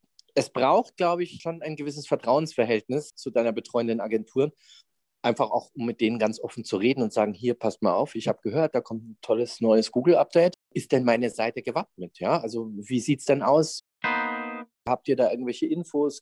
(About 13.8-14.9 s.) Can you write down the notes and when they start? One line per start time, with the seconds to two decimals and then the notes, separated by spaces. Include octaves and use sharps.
14.04 A#3 B3 D#4 B4 C5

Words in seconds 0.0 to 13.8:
es braucht, glaube ich, schon ein gewisses Vertrauensverhältnis zu deiner betreuenden Agentur. Einfach auch, um mit denen ganz offen zu reden und sagen, hier, passt mal auf, ich habe gehört, da kommt ein tolles neues Google-Update. Ist denn meine Seite gewappnet? Ja, also wie sieht es denn aus?